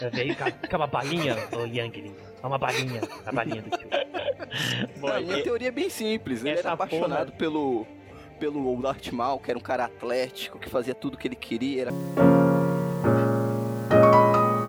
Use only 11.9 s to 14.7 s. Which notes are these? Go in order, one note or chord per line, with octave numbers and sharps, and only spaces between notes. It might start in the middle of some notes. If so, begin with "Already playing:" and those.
Already playing: C#3 F3 C#4
C#3 F3 A#3 C#4
A#2 G#3 C#4
A#2 G#3 C#4 D#5
C#6
B5
D#6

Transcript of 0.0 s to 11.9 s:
veio cá, quer uma balinha, ô Yang, uma balinha, a balinha do tio. Boy, a minha teoria é bem simples. Ele era apaixonado porra- pelo pelo Darth Maul, que era um cara atlético, que fazia tudo que ele queria, era